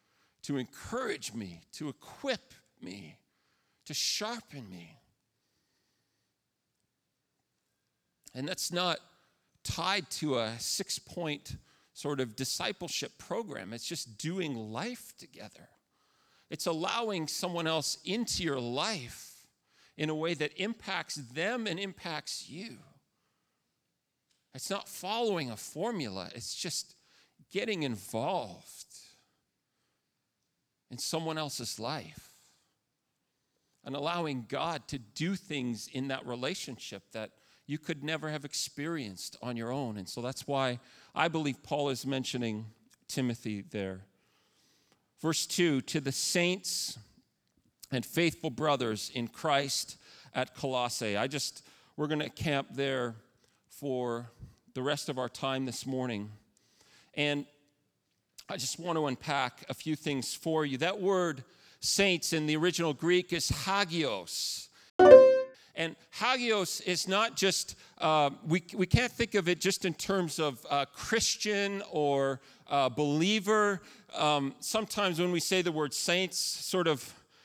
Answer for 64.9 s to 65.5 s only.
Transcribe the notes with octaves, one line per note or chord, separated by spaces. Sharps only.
F#4
D5
C5